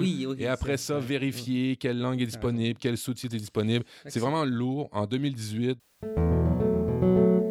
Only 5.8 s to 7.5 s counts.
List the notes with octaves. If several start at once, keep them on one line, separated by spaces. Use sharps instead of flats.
A3
E2
B2
F#3
A3
E2
B2
F#3
A3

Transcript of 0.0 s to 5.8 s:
oui, et après ça vérifier quelle langue est disponible quel sous-titre est disponible. C'est vraiment lourd en 2018